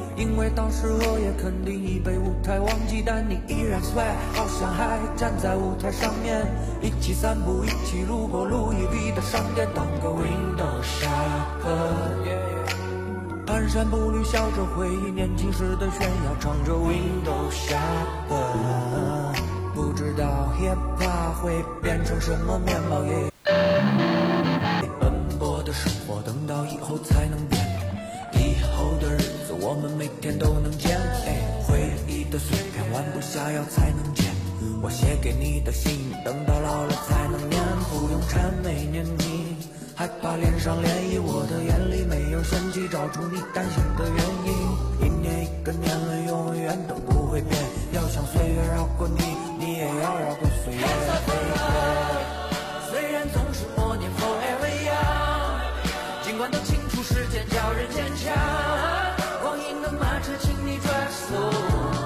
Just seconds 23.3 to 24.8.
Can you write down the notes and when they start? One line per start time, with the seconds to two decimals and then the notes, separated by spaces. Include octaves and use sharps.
23.47 F2 G4 D5
23.78 C#3 G3 G#3
23.98 F3 A#3 C#4 D4 E4 F4
24.43 D3 E3 C4 A5
24.61 F2 A2 D3 F3 G#5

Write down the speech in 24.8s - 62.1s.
奔波的生活，等到以后才能变。的日子，我们每天都能见。哎，回忆的碎片，弯不下腰才能捡。我写给你的信，等到老了才能念。不用谄媚年纪，害怕脸上涟漪。我的眼里没有嫌弃，找出你担心的原因。一年一个年轮，永远都不会变。要想岁月绕过你，你也要绕过岁月。虽然总是默念 forever young，尽管都 出时间叫人坚强。光阴的马车，请你转速，